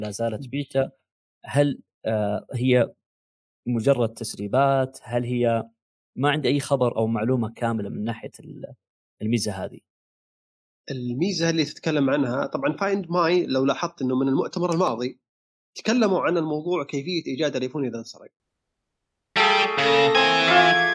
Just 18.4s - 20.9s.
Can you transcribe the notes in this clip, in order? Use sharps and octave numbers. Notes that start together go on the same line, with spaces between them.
G3 A3 G4 G#4
C#3 A#3 A4 A#6
E3 C4 G#5
F4 C#5 E5 D6 G#6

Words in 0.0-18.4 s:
لا زالت بيتا؟ هل آه هي مجرد تسريبات؟ هل هي ما عندي أي خبر أو معلومة كاملة من ناحية الميزة هذه. الميزة اللي تتكلم عنها طبعا Find My لو لاحظت إنه من المؤتمر الماضي تكلموا عن الموضوع كيفية إيجاد الايفون إذا انسرق.